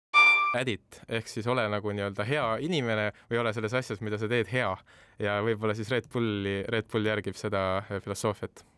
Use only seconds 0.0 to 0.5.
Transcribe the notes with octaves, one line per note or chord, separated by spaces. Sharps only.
D6